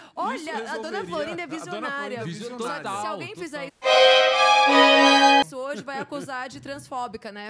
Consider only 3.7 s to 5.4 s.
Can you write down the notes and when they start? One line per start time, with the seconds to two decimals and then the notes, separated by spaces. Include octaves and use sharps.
3.85 C5 D#5 E5 F#5 G5
4.32 G#5 D6
4.68 C#4 B4 D#5
5.01 G#5 G6 B6